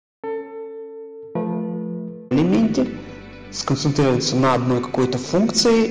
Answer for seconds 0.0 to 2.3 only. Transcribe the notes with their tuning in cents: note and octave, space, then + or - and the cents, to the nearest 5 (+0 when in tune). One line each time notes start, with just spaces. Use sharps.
C#4 +0 A4 +25
F3 +0 A3 -20 B4 -40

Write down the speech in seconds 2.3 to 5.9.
элементе, сконцентрироваться на одной какой-то функции